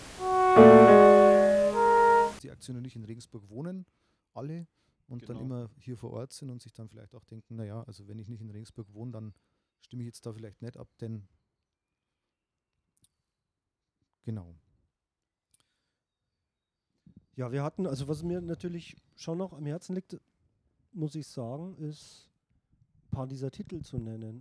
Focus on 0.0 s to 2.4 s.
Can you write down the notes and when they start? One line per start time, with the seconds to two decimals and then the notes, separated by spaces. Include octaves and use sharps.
0.21 F#4
0.56 A#2 A3 A4 D5
0.88 G#3
1.75 A#4